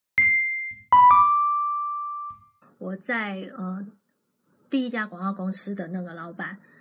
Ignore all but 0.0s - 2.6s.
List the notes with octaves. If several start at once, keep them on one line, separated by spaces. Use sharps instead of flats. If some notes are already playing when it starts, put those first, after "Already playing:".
C7
B5
D6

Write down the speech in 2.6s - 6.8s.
我在呃第一家广告公司的那个老板，